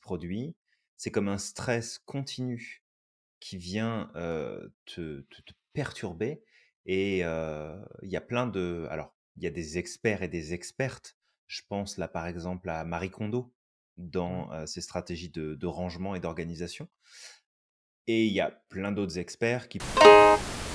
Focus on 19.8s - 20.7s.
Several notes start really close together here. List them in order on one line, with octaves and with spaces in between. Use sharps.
C5 D#4 G#4